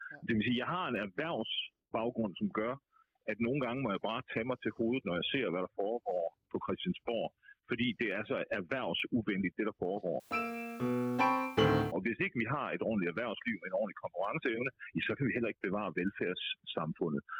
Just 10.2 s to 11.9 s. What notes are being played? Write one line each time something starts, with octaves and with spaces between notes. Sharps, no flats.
A#3 E6 D7 E7
B2
C4 G5 A5 B5 C#6 D7
D2 A2 D#3 C4 F#7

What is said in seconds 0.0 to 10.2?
Det vil sige, jeg har en erhvervsbaggrund, som gør, at nogle gange må jeg bare tage mig til hovedet, når jeg ser, hvad der foregår på Christiansborg. Fordi det er så erhvervsuvenligt, det der foregår.